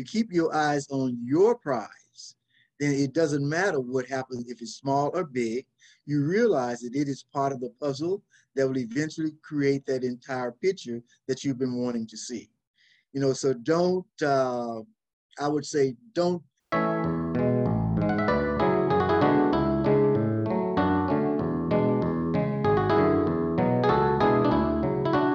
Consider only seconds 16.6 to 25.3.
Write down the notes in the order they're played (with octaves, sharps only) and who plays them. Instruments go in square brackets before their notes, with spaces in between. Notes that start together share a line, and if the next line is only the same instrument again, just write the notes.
[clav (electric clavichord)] E3 A3 C#4 C#5 E5
E2
B2 G#3
A1
G#2 G#3
F#5
E5
D2 B4 D5
C#3 F#3 E4 G#4
F#2 G#4
F#4
E4 G#4
D3 G#3 B3 D4 F#4
C#2 E4
C#3 G#3 D4
A2
F#3 A3
F#2 D4 F#4
D3 A3 C#4
E2
B2 G#3 D4
E2
C#3 G#3
G#1 G#4
F#4
E4 G#4
F#2 D3
E2
B2 F#3 B3
G#4
C#2 F#4 A4
B2 G#3 D4 E4 G#4
D4
D2 E4
C#3 F#3
E4
D4 F#4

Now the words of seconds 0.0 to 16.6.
you keep your eyes on your prize, then it doesn't matter what happens if it's small or big. You realize that it is part of the puzzle that will eventually create that entire picture that you've been wanting to see. You know, so don't, uh, I would say, don't